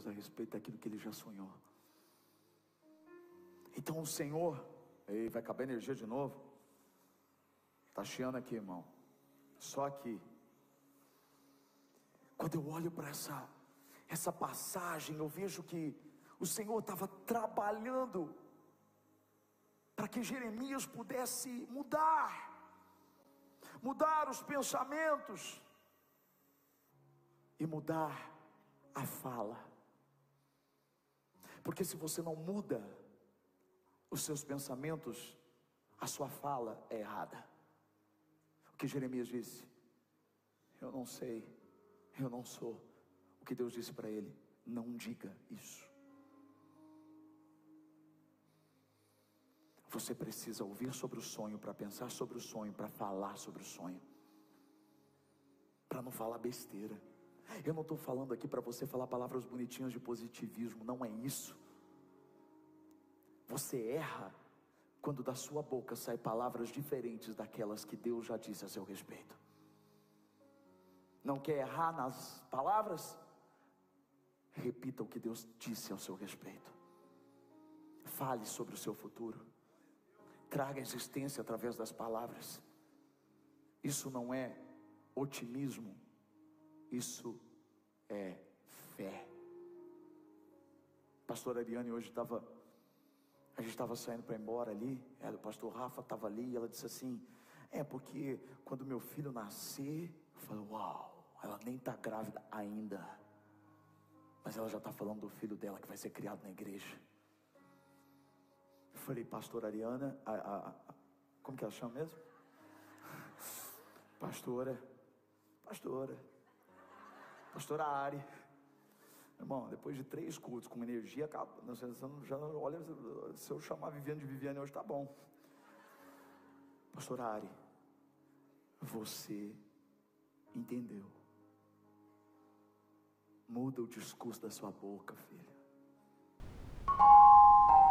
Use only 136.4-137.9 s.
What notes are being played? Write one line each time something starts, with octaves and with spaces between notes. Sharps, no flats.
C#6
G#5 C6
G5 A#5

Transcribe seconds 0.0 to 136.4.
a respeito daquilo que Ele já sonhou. Então o Senhor, ei, vai acabar energia de novo. Está chiando aqui, irmão. Só aqui. Quando eu olho para essa, essa passagem, eu vejo que o Senhor estava trabalhando para que Jeremias pudesse mudar, mudar os pensamentos e mudar a fala. Porque se você não muda os seus pensamentos, a sua fala é errada que Jeremias disse? Eu não sei, eu não sou. O que Deus disse para ele? Não diga isso. Você precisa ouvir sobre o sonho, para pensar sobre o sonho, para falar sobre o sonho, para não falar besteira. Eu não estou falando aqui para você falar palavras bonitinhas de positivismo, não é isso. Você erra quando da sua boca saem palavras diferentes daquelas que Deus já disse a seu respeito. Não quer errar nas palavras? Repita o que Deus disse ao seu respeito. Fale sobre o seu futuro. Traga existência através das palavras. Isso não é otimismo, isso é fé. Pastor Ariane hoje estava a gente estava saindo para embora ali, ela, o pastor Rafa estava ali, e ela disse assim: É porque quando meu filho nascer, eu falei: Uau, ela nem está grávida ainda, mas ela já está falando do filho dela que vai ser criado na igreja. Eu falei: Pastor Ariana, a, a, a, como que ela chama mesmo? Pastora, pastora, pastora Ari. Irmão, depois de três cultos com energia, você já olha, se eu chamar Viviane de Viviane hoje, tá bom. Pastor Ari, você entendeu. Muda o discurso da sua boca, filha.